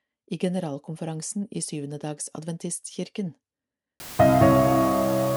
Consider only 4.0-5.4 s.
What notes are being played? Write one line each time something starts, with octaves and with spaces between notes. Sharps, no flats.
C2 D#5 F5
C2 C#5 D#5